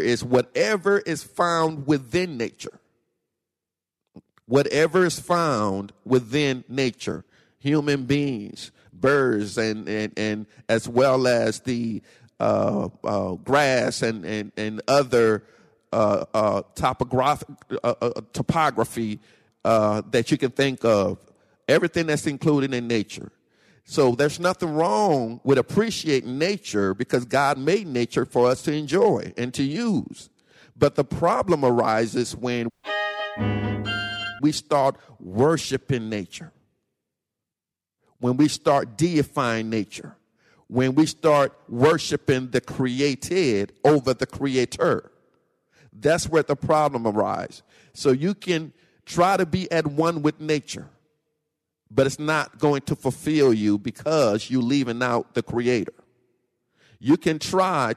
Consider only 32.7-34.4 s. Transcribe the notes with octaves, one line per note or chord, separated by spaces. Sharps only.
G#4 D#5
D2 G#2 B3
F5 F6 G6